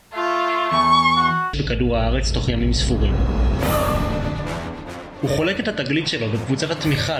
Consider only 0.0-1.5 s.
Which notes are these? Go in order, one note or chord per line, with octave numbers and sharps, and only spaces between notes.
A3 F4
E2 C#6
F#4